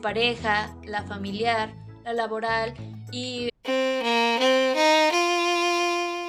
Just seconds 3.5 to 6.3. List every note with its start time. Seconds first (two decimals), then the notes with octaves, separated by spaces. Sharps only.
3.65 C4
4.03 A#3
4.40 C4
4.76 D#4
5.12 F4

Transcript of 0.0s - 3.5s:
pareja, la familiar, la laboral y